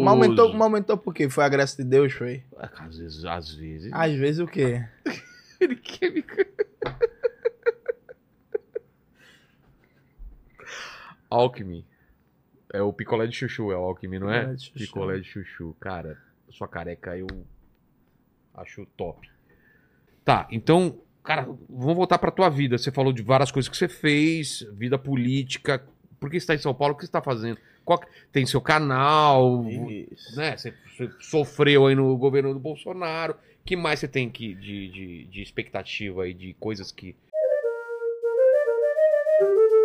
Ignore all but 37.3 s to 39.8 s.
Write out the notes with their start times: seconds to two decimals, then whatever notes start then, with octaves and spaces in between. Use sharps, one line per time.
37.34 D#5
37.42 C5
37.49 D5
37.63 A#4
38.23 A#4
38.37 C5
38.52 D5
38.66 A#4
38.81 D5
38.96 D#5
39.11 D5
39.26 D#5
39.40 G4
39.55 A4
39.69 A4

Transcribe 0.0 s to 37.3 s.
Mas aumentou, mas aumentou por quê? Foi a graça de Deus, foi? É, Às vezes. Às vezes. Às vezes o quê? Ele quer me. Alckmin. É o picolé de chuchu, é o Alckmin, não é? Picolé de chuchu. Picolé de chuchu. Cara, sua careca eu acho top. Tá, então, cara, vamos voltar pra tua vida. Você falou de várias coisas que você fez, vida política. Por que você tá em São Paulo? O que você tá fazendo? Qual Tem seu canal, Isso. né? Você, você sofreu aí no governo do Bolsonaro. que mais você tem que, de, de, de expectativa aí, de coisas que